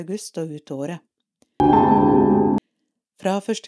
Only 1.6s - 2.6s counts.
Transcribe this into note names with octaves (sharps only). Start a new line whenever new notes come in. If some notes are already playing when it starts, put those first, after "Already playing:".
Already playing: D2 C3 G5 G#5
G#3 A5
G#3
C3
G#3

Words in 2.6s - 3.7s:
Fra 1.